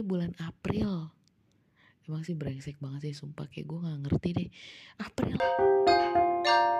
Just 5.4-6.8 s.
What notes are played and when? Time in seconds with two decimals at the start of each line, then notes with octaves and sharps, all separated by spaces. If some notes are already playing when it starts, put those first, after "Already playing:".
Already playing: C5 F5 A#5 D#6 G6
5.59 G4
5.87 F4 F5 G#5 D#6 G6
6.15 F4
6.45 D5 F5 A#5 D6 G6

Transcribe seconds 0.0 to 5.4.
bulan April. Emang sih brengsek banget sih sumpah. Kayak gue nggak ngerti deh. April